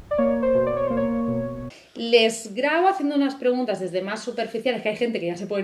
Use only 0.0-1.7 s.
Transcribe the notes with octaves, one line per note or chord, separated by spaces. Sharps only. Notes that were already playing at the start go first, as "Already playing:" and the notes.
D5
A#3 C#5
C5
B2
D5
C#5
A#3 C5
C#5
B2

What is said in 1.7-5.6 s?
Les grabo haciendo unas preguntas desde más superficiales, que hay gente que ya se pone